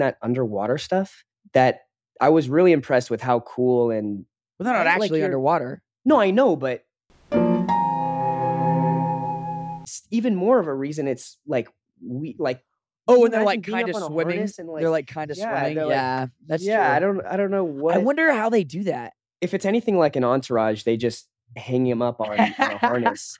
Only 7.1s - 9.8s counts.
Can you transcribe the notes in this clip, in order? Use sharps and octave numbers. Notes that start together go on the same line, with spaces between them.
F3 F#3 A#3 D5
C3 E3 G#5 A#5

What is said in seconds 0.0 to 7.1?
that underwater stuff that I was really impressed with how cool and Well, they're not Right, like actually underwater. no, I know, but